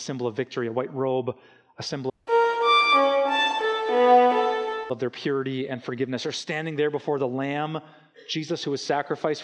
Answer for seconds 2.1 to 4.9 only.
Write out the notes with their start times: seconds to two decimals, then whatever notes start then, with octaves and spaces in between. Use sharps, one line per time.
2.29 A#4
2.64 D6
2.96 C#4
3.28 A5
3.60 A4
3.92 B3
4.34 A4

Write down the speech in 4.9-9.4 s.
of their purity and forgiveness. They're standing there before the Lamb Jesus, who was sacrificed